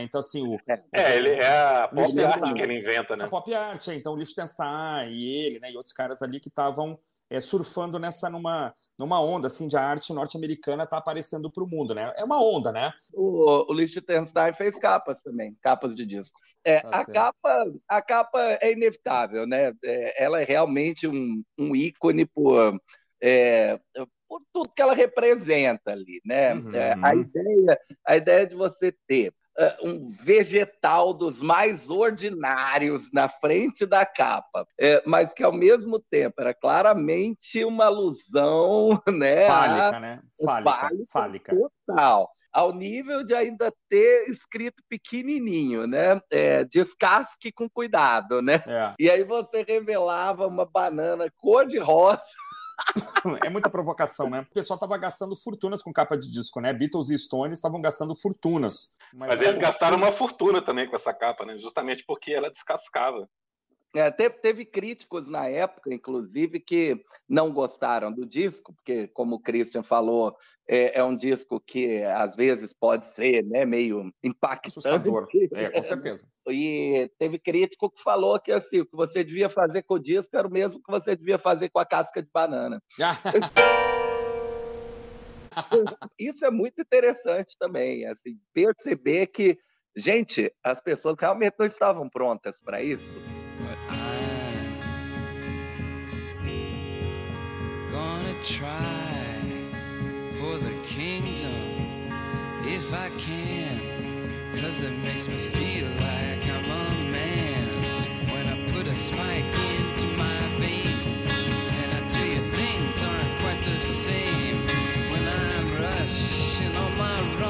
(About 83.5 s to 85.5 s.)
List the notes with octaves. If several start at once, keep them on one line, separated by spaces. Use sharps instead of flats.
A#3 B3 A#4 D5 G5